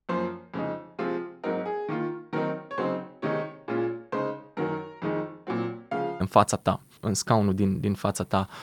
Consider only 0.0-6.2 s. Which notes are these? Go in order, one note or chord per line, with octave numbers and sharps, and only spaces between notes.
F#2 F3 A#3 C5
F2 C#3 G#3 D#4
C3 F3 G#3 C4 F4
G#2 F#3 C4 D#4 A#4
G#4
D#3 A#3 F4
D#3 F#3 C4 D#4 A#4
C#5
C#3 F#3 C4 D#4 C5
C3 D#3 G#3 D#4 C#5
A#2 G#3 C#4 F4
C#3 G#3 D#4 C5
F#2 D#3 F#3 A#4
F2 D#3 G#3 D#4
A#2 F#3 C4
C#3 F3 G#3 F5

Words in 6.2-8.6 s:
în fața ta, în scaunul din, din fața ta.